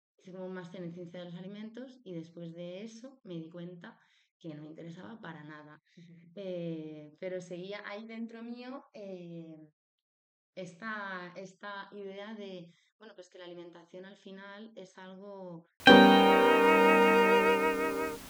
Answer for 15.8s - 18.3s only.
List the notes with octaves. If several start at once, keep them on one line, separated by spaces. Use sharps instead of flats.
G3 B3 C#4 D#4 A#4 G5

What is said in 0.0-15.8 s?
hice como un máster en ciencia de los alimentos y después de eso me di cuenta que no me interesaba para nada. Eh, pero seguía ahí dentro mío eh, esta, esta idea de, bueno, pues que la alimentación al final es algo